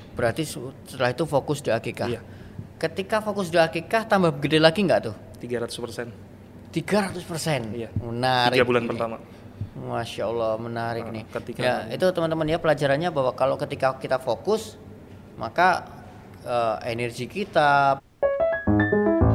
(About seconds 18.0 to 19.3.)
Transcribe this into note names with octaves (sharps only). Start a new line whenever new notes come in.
C#5
E5
G#6
G#2
A6
G#3
E4
A1